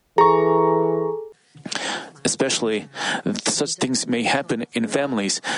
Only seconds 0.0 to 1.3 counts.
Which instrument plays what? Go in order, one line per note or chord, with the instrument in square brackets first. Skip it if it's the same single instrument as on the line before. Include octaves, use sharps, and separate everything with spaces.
[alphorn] E3 [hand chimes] G#4 [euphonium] A4 [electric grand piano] A#5 C#6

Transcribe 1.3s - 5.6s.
Especially, such things may happen in families,